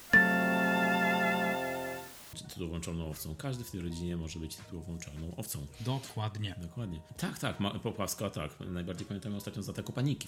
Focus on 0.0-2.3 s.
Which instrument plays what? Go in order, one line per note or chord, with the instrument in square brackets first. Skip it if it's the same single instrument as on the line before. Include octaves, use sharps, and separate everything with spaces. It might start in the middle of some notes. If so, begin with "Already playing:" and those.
[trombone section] F2 C3 [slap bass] F#3 A3 [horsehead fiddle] F5 A5 [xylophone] A6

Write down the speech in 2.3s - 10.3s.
tytułową czarną owcą. Każdy w tej rodzinie może być tytułową czarną owcą. Dokładnie. Dokładnie. Tak, tak, Popławska, tak. Najbardziej pamiętam ostatnio za Ataku Paniki,